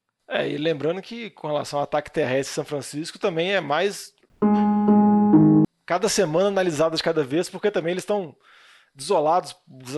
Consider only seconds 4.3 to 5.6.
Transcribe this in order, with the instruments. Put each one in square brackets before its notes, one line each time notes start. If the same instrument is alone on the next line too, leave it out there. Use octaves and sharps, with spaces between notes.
[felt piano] G#3
G#3
D#3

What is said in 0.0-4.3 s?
É, e lembrando que com relação ao ataque terrestre de São Francisco também é mais